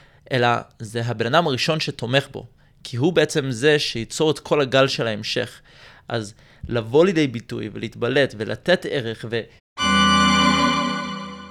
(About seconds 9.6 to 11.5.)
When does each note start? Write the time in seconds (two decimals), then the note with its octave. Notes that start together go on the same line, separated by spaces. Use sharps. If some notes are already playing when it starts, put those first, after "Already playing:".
9.78 E2 G3 C#4 C6 D6 F#6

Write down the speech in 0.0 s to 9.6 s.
אלא זה הבן אדם הראשון שתומך בו. כי הוא בעצם זה שייצור את כל הגל של ההמשך. אז לבוא לידי ביטוי ולהתבלט ולתת ערך ו-